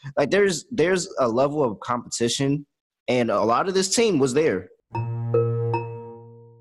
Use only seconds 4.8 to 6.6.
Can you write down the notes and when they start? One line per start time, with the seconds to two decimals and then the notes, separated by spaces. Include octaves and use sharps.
4.94 A#2 A#5
5.34 A#4
5.74 A#5